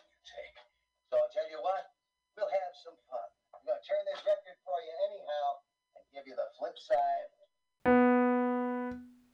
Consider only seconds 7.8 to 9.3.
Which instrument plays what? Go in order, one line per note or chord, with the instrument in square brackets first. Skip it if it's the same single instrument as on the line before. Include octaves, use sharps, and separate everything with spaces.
[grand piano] B3